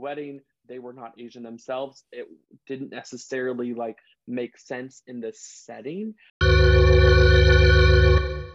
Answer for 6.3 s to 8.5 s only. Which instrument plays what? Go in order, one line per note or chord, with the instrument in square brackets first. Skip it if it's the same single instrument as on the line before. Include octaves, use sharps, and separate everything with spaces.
[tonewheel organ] C#2 F#2 D3 F#4 B4 C5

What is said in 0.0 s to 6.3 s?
wedding they were not Asian themselves. It didn't necessarily like make sense in the setting,